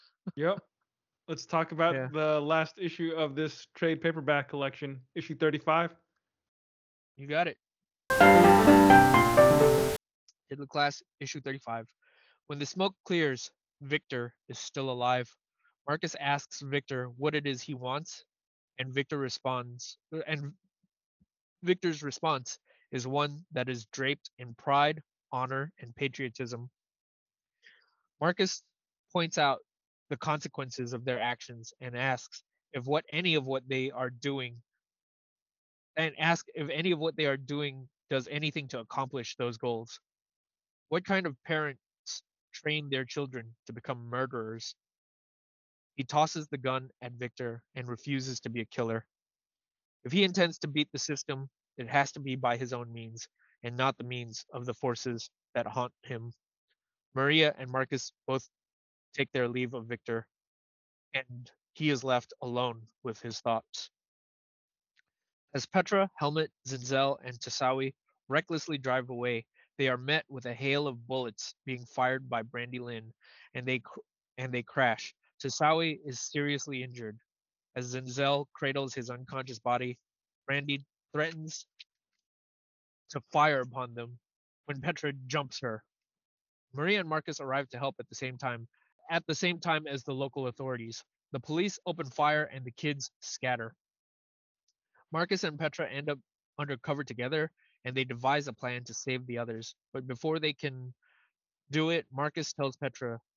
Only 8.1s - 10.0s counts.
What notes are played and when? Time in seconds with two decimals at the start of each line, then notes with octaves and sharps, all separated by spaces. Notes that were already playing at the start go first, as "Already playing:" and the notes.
Already playing: C5
8.20 G2 G3 F5
8.35 F3
8.44 G2 G3 G4
8.58 A3
8.67 G2 G3 D4
8.90 C3 G5
9.14 A#2 C6
9.37 C3 D5
9.50 D3
9.60 C3 A4
9.78 C3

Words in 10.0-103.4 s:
The class, issue 35. When the smoke clears, Victor is still alive. Marcus asks Victor what it is he wants, and Victor responds, and Victor's response is one that is draped in pride, honor, and patriotism. Marcus points out the consequences of their actions and asks if what any of what they are doing and ask if any of what they are doing does anything to accomplish those goals. What kind of parents train their children to become murderers? He tosses the gun at Victor and refuses to be a killer. If he intends to beat the system, it has to be by his own means and not the means of the forces that haunt him. Maria and Marcus both take their leave of Victor, and he is left alone with his thoughts. As Petra, Helmut, Zenzele, and Tosawi recklessly drive away, they are met with a hail of bullets being fired by Brandy Lynn, and they cr- and they crash. Tosawi is seriously injured. As Zenzele cradles his unconscious body, Randy threatens to fire upon them when Petra jumps her. Maria and Marcus arrive to help at the same time, at the same time as the local authorities. The police open fire and the kids scatter. Marcus and Petra end up undercover together and they devise a plan to save the others. But before they can do it, Marcus tells Petra